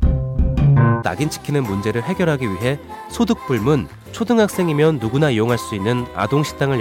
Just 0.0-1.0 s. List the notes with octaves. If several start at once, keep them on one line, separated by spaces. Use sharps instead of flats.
C3
C3
C#3
A#2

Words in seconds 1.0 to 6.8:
낙인 찍히는 문제를 해결하기 위해 소득 불문 초등학생이면 누구나 이용할 수 있는 아동 식당을